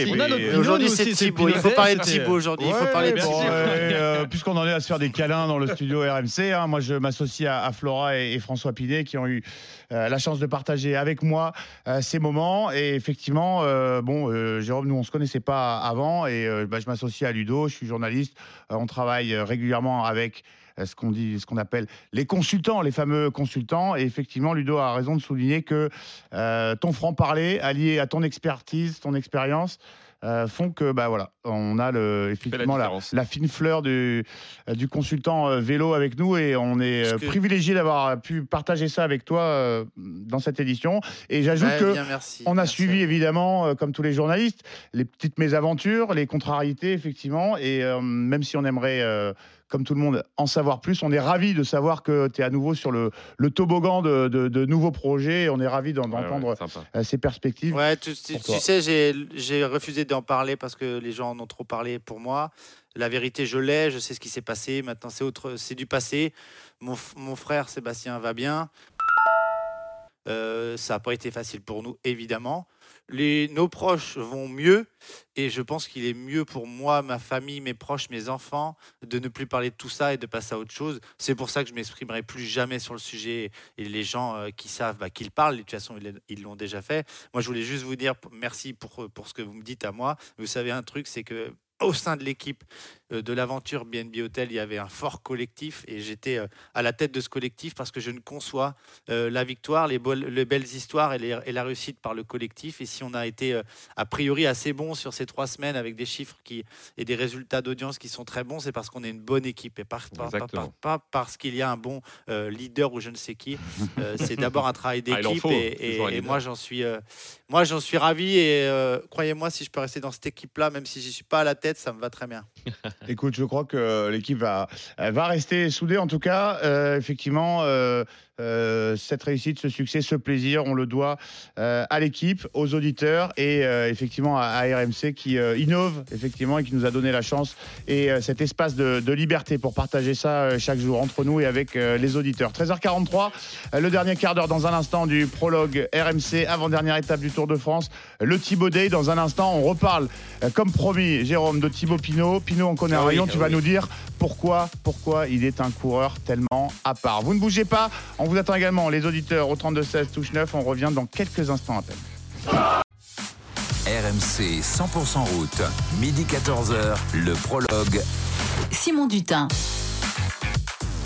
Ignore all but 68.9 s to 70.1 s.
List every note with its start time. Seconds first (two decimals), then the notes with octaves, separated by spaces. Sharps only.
69.00 E6
69.09 F6
69.17 A5
69.26 E5